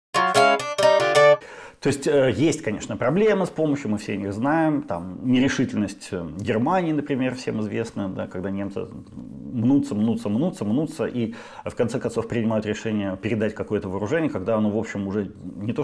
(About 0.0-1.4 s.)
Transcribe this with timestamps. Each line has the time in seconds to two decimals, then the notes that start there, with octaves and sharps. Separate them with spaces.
0.14 F#3 F4
0.35 G#3 C#4 E4 F5
0.60 D4
0.78 G3 D#4
1.00 D3 F4 G4
1.15 D3 A4 D5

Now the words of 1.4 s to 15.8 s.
То есть э, есть, конечно, проблемы с помощью, мы все их знаем. Там нерешительность э, Германии, например, всем известна, да, когда немцы мнутся, мнутся, мнутся, мнутся, и в конце концов принимают решение передать какое-то вооружение, когда оно, в общем, уже не то